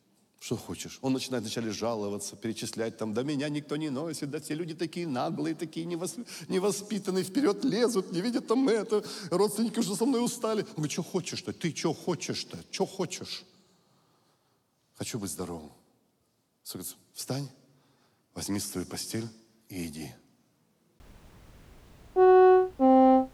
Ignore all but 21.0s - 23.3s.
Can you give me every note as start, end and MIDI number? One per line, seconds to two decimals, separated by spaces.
22.17 22.63 66
22.81 23.19 60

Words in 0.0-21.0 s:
что хочешь? Он начинает вначале жаловаться, перечислять там, да меня никто не носит, да все люди такие наглые, такие невос... невоспитанные, вперед лезут, не видят там это, родственники уже со мной устали. Он говорит, что хочешь-то? Ты что хочешь-то? Что хочешь? Хочу быть здоровым. Говорит, встань, возьми свою постель и иди.